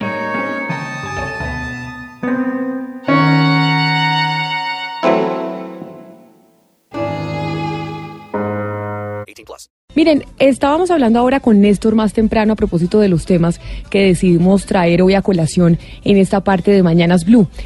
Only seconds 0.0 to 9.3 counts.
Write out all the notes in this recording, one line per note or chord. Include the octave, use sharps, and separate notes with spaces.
A2 G3 A#3 D#4 G#4 A#4 C#5
G#3 A#3 C4 C#4
C#3 E3 G5 A5 A#5 D#6
G2 G#5
C2 A4 C#5 G#5
D2 B2 B3
B3 C4
D#3 C#4 F#5 A#5
E3 F#3 A3 C4 E4
G#1 E2 E3 D4 E4 G#4 A#4
G#2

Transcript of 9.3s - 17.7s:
18 plus. Miren, estábamos hablando ahora con Néstor más temprano a propósito de los temas que decidimos traer hoy a colación en esta parte de Mañanas Blue.